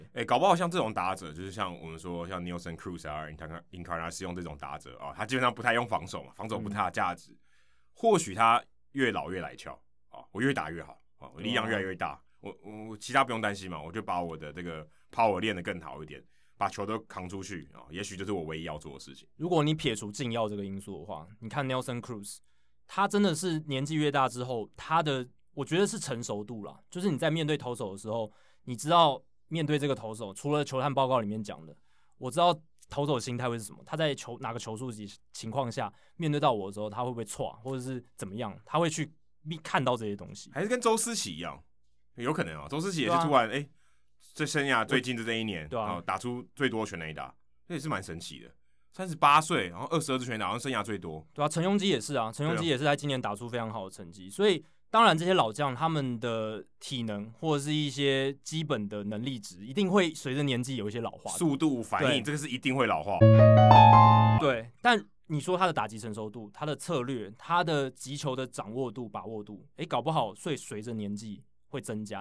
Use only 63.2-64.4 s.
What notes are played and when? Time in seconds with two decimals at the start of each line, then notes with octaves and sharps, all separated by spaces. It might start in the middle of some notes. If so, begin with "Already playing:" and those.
63.21 A2 C#5
63.39 D#5
63.57 F#5
63.71 A5
63.75 G#5
63.93 C6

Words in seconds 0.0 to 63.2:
哎、欸，搞不好像这种打者，就是像我们说像 Nelson Cruz 啊、Encarnacion 这种打者啊，他基本上不太用防守嘛，防守不太有价值。嗯、或许他。越老越来俏啊！我越打越好啊！我力量越来越大，我我其他不用担心嘛，我就把我的这个 power 练得更好一点，把球都扛出去啊！也许就是我唯一要做的事情。如果你撇除禁药这个因素的话，你看 Nelson Cruz，他真的是年纪越大之后，他的我觉得是成熟度啦，就是你在面对投手的时候，你知道面对这个投手，除了球探报告里面讲的，我知道。投手的心态会是什么？他在球哪个球速级情况下面对到我的时候，他会不会错，或者是怎么样？他会去看到这些东西，还是跟周思齐一样？有可能啊，周思齐也是突然哎，这、啊欸、生涯最近的这一年，对啊，打出最多全垒打，这也是蛮神奇的。三十八岁，然后二十二支全垒打，好像生涯最多。对啊，陈鏞基也是啊，陈鏞基也是在今年打出非常好的成绩，所以。当然，这些老将他们的体能或者是一些基本的能力值，一定会随着年纪有一些老化。速度反应，这个是一定会老化。